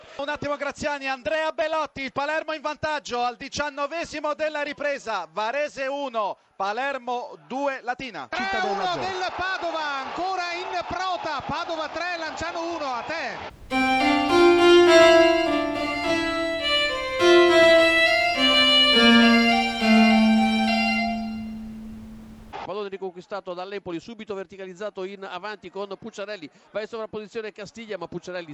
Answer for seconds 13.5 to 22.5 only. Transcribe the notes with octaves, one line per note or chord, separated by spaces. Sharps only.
C4 G5
D4 F5
F4 G5
F4 F5
E4 F5
D4
D4 F5
E4 E5
D5
C5
F4 E5
E4 E5
E5
F5
C4 D5
A#3
F5
G5
A3 F5
G5
A3 G5
F5